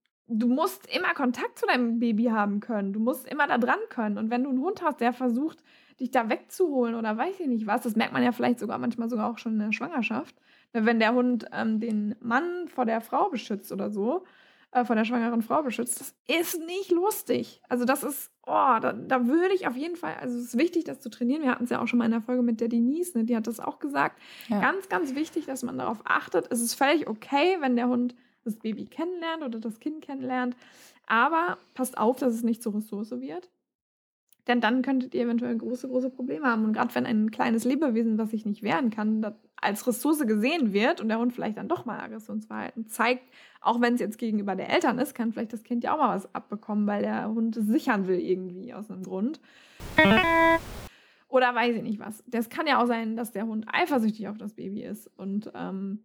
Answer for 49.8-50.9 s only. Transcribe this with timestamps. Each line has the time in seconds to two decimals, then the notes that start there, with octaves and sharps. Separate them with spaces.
49.98 D#4
50.05 G3
50.11 A3
50.17 F#4
50.23 E4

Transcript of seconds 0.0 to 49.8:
du musst immer Kontakt zu deinem Baby haben können. Du musst immer da dran können. Und wenn du einen Hund hast, der versucht dich da wegzuholen oder weiß ich nicht was. Das merkt man ja vielleicht sogar manchmal sogar auch schon in der Schwangerschaft. Wenn der Hund ähm, den Mann vor der Frau beschützt oder so, äh, von der schwangeren Frau beschützt, das ist nicht lustig. Also das ist, oh, da, da würde ich auf jeden Fall, also es ist wichtig, das zu trainieren. Wir hatten es ja auch schon mal in der Folge mit der Denise, ne? die hat das auch gesagt. Ja. Ganz, ganz wichtig, dass man darauf achtet. Es ist völlig okay, wenn der Hund das Baby kennenlernt oder das Kind kennenlernt. Aber passt auf, dass es nicht zur Ressource wird. Denn dann könntet ihr eventuell große, große Probleme haben. Und gerade wenn ein kleines Lebewesen, was sich nicht wehren kann, als Ressource gesehen wird und der Hund vielleicht dann doch mal Aggressionsverhalten zeigt, auch wenn es jetzt gegenüber der Eltern ist, kann vielleicht das Kind ja auch mal was abbekommen, weil der Hund sichern will irgendwie aus einem Grund.